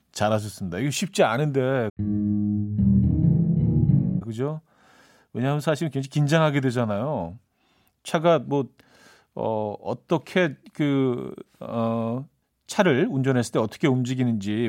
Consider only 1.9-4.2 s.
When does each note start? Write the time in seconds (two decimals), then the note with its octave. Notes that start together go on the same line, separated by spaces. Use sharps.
1.99 G#2
2.78 E2 B2 G3
3.03 D1 E2 D#3 C#4
3.22 C#3 E3 F3 G#3
3.57 D#1 A1 A#2 D#3
3.88 C#3 F#3 D4